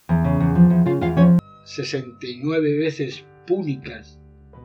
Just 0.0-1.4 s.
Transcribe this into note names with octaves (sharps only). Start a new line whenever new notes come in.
E2
C#3
E2
F3
E2
C#3 F4 F5
E2 F4 F5
F3 C#4 C#5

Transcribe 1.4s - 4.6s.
sesenta y nueve veces púnicas,